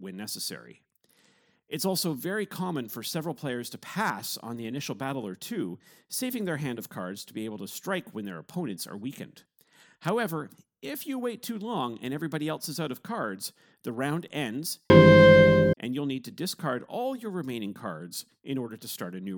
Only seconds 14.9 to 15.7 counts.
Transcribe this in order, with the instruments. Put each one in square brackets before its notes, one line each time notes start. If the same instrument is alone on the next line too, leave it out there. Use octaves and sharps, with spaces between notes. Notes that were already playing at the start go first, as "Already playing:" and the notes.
Already playing: [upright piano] G#1 G2 E3 G#3 [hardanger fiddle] C5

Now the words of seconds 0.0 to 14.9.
when necessary. It's also very common for several players to pass on the initial battle or two, saving their hand of cards to be able to strike when their opponents are weakened. However, if you wait too long and everybody else is out of cards, the round ends